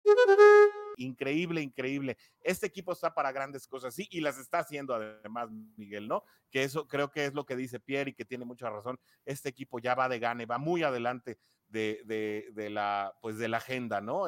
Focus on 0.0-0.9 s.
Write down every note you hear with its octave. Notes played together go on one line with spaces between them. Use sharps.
G#4
B4
G4
G#4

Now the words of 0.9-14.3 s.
Increíble, increíble. Este equipo está para grandes cosas, sí, y las está haciendo además, Miguel, ¿no? Que eso creo que es lo que dice Pierre y que tiene mucha razón. Este equipo ya va de gane, va muy adelante de, la, pues de la agenda, ¿no?